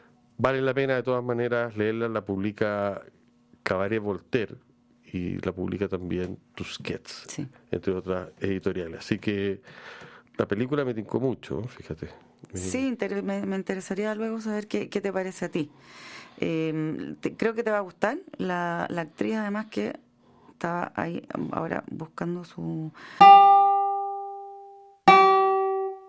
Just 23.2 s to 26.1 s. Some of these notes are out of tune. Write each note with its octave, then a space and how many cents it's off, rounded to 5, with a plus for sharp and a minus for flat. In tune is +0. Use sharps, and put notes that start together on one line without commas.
G4 +25
G4 -30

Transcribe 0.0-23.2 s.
vale la pena de todas maneras leerla, la publica Cabaret Voltaire y la publica también Tusquets, entre otras editoriales. Así que la película me tincó mucho, fíjate. Sí, me, interesaría luego saber qué, te parece a ti. Em, creo que te va a gustar. La, actriz, además, que está ahí ahora buscando su,